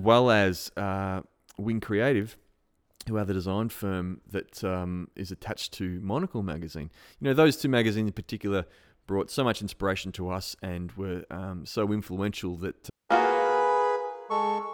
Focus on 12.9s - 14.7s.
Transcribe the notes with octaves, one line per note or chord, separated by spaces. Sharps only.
A#3 F4 F#4 G#4 B4 B5
G#3 A4 C#6